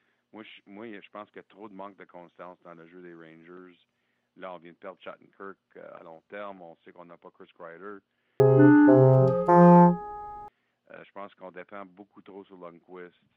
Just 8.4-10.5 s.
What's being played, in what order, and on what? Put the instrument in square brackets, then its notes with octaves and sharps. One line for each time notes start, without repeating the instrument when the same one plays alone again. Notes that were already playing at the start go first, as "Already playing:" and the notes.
Already playing: [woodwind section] C3 [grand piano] G#4
[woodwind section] D4
C3
F3
F3